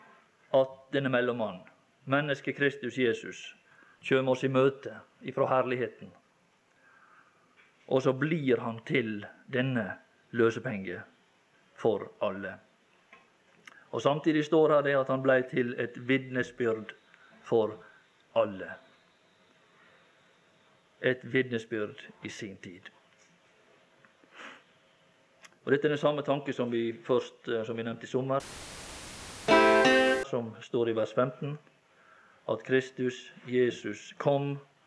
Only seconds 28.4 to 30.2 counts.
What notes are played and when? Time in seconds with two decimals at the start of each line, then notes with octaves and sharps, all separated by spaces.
29.48 A3 E4 G4 C5
29.85 C4